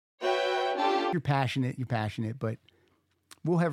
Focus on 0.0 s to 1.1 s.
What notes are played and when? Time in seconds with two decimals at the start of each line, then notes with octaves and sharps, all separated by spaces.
0.23 F#4 B4 C#5 E5 G5
0.77 C#4 D4 F4 G4 A4 A5